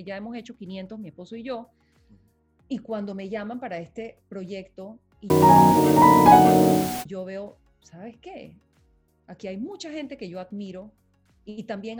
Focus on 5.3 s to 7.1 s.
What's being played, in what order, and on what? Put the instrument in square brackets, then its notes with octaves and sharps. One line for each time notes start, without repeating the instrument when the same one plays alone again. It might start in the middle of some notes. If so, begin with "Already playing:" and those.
Already playing: [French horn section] F#2 D#3 F#3 [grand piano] B5
[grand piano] A#5
G#5
A#5
[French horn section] F#2 D3 F#3 A#3 D#4
[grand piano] A#5
B5
G#5
F#5